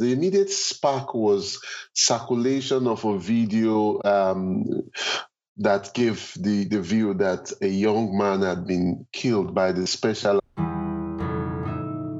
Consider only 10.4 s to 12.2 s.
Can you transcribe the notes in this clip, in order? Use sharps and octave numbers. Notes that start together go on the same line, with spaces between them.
E2 E3 G3
B1 F2 C#3
A2 D#4 E5